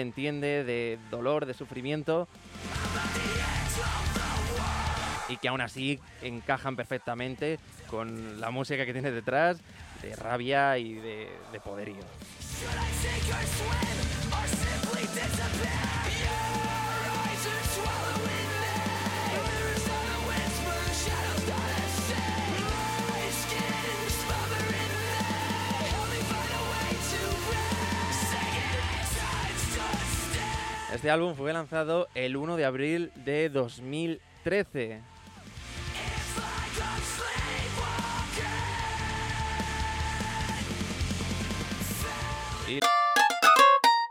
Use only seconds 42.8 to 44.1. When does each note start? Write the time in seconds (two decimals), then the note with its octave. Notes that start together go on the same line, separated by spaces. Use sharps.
42.82 D5 F5
43.16 G#5 A5
43.30 F5
43.42 E5 F#5 G#5 D#6
43.56 C5 C#5
43.84 A#5